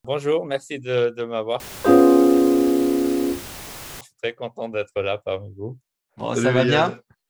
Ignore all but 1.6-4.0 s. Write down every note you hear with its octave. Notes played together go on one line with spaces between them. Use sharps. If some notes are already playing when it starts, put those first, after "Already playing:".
B3 C#4 F4 G#4 C5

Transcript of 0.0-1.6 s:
Bonjour, merci de, m'avoir.